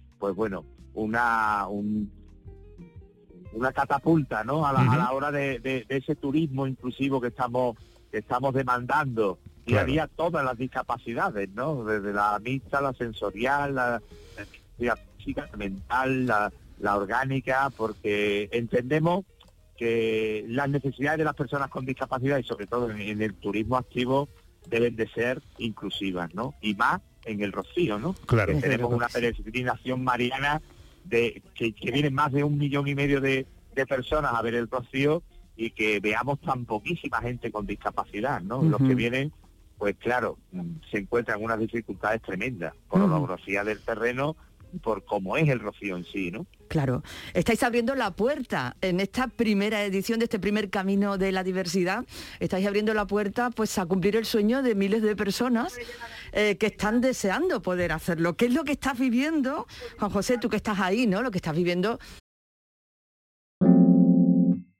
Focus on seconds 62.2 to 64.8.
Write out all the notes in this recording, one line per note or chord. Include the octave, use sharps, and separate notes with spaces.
F3 F#3 A3 B3 C4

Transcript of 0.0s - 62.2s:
pues bueno, una un- una catapulta, ¿no? A la, a la hora de, de- de ese turismo inclusivo que estamos que estamos demandando y Claro. haría todas las discapacidades, ¿no? Desde la mixta, la sensorial, la, la física, la mental, la, la orgánica, porque entendemos que las necesidades de las personas con discapacidad y sobre todo en, en el turismo activo deben de ser inclusivas, ¿no? Y más en el Rocío, ¿no? Claro. Que tenemos una peregrinación mariana de que, que vienen más de un millón y medio de, de personas a ver el Rocío y que veamos tan poquísima gente con discapacidad, ¿no? Los que vienen, pues claro, mm, se encuentran unas dificultades tremendas por la orografía del terreno por cómo es el Rocío en sí, ¿no? Claro, estáis abriendo la puerta en esta primera edición de este primer camino de la diversidad. Estáis abriendo la puerta pues a cumplir el sueño de miles de personas eh, que están deseando poder hacerlo. ¿Qué es lo que estás viviendo, Juan José, tú que estás ahí, ¿no? Lo que estás viviendo,